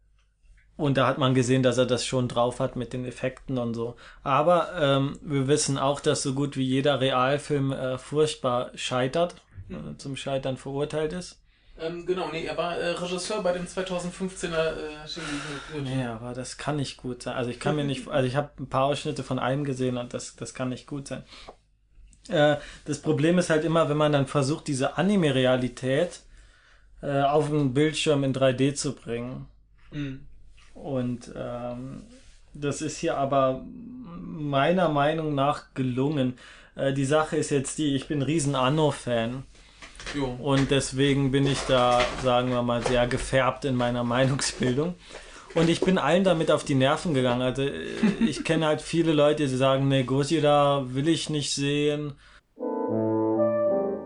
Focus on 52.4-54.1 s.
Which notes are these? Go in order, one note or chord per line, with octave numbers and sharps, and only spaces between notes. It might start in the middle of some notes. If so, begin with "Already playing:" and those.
A#3 C4 D4 D#4 A4 B4
A2
D5
D#2 F#3 G#3 C4 G4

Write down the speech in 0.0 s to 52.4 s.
Und da hat man gesehen, dass er das schon drauf hat mit den Effekten und so. Aber ähm, wir wissen auch, dass so gut wie jeder Realfilm äh, furchtbar scheitert, äh, zum Scheitern verurteilt ist. Ähm, genau, nee, er war äh, Regisseur bei dem 2015er äh. Nee, aber das kann nicht gut sein. Also ich kann mir nicht, also ich habe ein paar Ausschnitte von einem gesehen und das, das kann nicht gut sein. Äh, das Problem ist halt immer, wenn man dann versucht, diese Anime-Realität äh, auf den Bildschirm in 3D zu bringen. Mhm. Und ähm, das ist hier aber meiner Meinung nach gelungen. Äh, die Sache ist jetzt die, ich bin riesen Anno-Fan Jo. und deswegen bin ich da, sagen wir mal, sehr gefärbt in meiner Meinungsbildung. Und ich bin allen damit auf die Nerven gegangen. Also äh, ich kenne halt viele Leute, die sagen, nee, Gojira will ich nicht sehen,